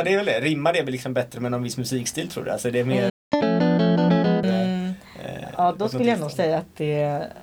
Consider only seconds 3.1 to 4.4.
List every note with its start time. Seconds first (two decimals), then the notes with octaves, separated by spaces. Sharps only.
3.33 D4
3.42 F3 A3 C#4
3.60 B3 D4
3.79 A3 C#4
3.97 B3 D4
4.10 A3 C#4
4.24 G#3 B3